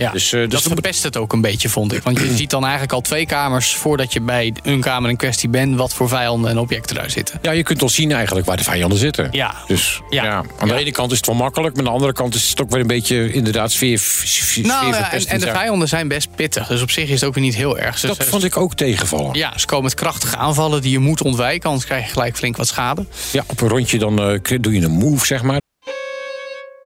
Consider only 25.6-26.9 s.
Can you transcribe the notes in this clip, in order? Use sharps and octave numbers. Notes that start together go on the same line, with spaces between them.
C5 C#5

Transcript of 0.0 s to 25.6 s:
Dus, eh, dus dat verpest het ook een beetje, vond ik. Want je ziet dan eigenlijk al twee kamers voordat je bij een kamer in kwestie bent, wat voor vijanden en objecten daar zitten. Ja, je kunt al zien eigenlijk waar de vijanden zitten. Ja. Dus Ja. ja. aan de Ja. ene kant is het wel makkelijk, maar aan de andere kant is het ook weer een beetje inderdaad sfeer. sfeer Nou ja, en, en de ja. vijanden zijn best pittig. Dus op zich is het ook weer niet heel erg. Dus Dat vond ik ook tegenvallen. Ja. Ja, ze komen met krachtige aanvallen die je moet ontwijken, anders krijg je gelijk flink wat schade. op een rondje dan eh, doe je een move, zeg maar.